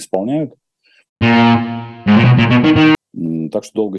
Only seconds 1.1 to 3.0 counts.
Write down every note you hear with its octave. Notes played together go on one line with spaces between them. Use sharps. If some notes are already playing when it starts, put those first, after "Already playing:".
A#2
G#2
A#2
B2
A#2
B2
D#3
D#3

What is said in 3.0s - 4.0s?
так что долго